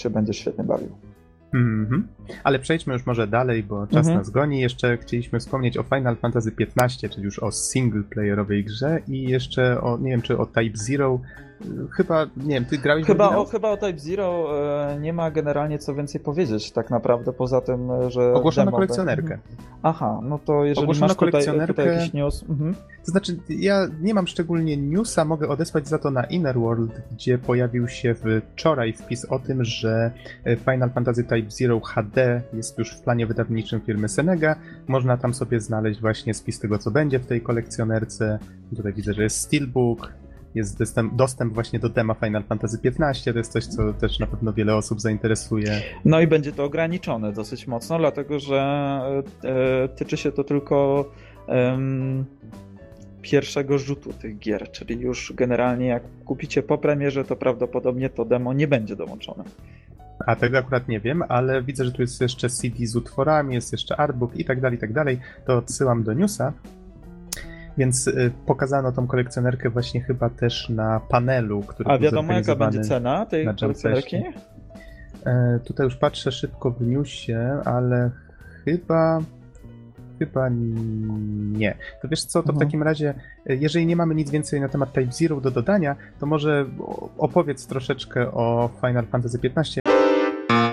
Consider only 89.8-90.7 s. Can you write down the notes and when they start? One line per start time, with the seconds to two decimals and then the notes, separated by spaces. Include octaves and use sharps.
89.86 D4 D#4 G4 A4 B4 C5
90.49 A#2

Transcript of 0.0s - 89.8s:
się będziesz świetnie bawił. Mm -hmm. Ale przejdźmy już może dalej, bo czas mm -hmm. nas goni. Jeszcze chcieliśmy wspomnieć o Final Fantasy XV, czyli już o single-playerowej grze i jeszcze o, nie wiem, czy o Type Zero, Chyba, nie wiem, ty grałeś chyba o, chyba o Type Zero e, nie ma generalnie co więcej powiedzieć tak naprawdę, poza tym, że... Ogłoszono kolekcjonerkę. Aha, no to jeżeli Ogłoszono masz kolekcjonerkę, tutaj, tutaj jakiś news... Mhm. To znaczy, ja nie mam szczególnie newsa, mogę odesłać za to na Inner World, gdzie pojawił się wczoraj wpis o tym, że e, Final Fantasy Type Zero HD jest już w planie wydawniczym firmy Senega. Można tam sobie znaleźć właśnie spis tego, co będzie w tej kolekcjonerce. Tutaj widzę, że jest Steelbook, jest dostęp, dostęp właśnie do dema Final Fantasy XV, to jest coś, co też na pewno wiele osób zainteresuje. No i będzie to ograniczone dosyć mocno, dlatego że e, tyczy się to tylko e, pierwszego rzutu tych gier, czyli już generalnie jak kupicie po premierze, to prawdopodobnie to demo nie będzie dołączone. A tego akurat nie wiem, ale widzę, że tu jest jeszcze CD z utworami, jest jeszcze artbook i tak dalej, i tak dalej. To odsyłam do newsa. Więc y, pokazano tą kolekcjonerkę właśnie chyba też na panelu, który A wiadomo jaka będzie cena tej kolekcjonerki? E, tutaj już patrzę szybko w newsie, ale chyba chyba nie. To wiesz co, to mhm. w takim razie, e, jeżeli nie mamy nic więcej na temat Type Zero do dodania, to może opowiedz troszeczkę o Final Fantasy XV.